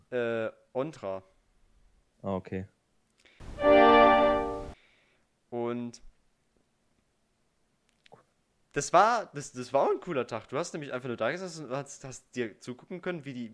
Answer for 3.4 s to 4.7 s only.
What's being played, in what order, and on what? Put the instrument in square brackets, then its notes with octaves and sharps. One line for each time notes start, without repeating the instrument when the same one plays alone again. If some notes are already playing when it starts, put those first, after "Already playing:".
[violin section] A#3 D4 G4 D5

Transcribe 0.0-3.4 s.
Äh, Ontra. Ah, okay.